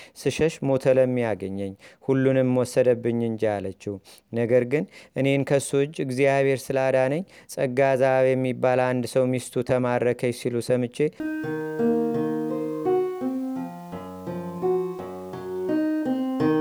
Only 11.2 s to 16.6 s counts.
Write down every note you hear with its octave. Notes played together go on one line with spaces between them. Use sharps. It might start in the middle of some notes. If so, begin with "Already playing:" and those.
Already playing: D#4
D#3
A#3
D#3
C5
F#4
C4
F3
F#2
F3
F#4
F#2
F#3
D#4
C4
D#3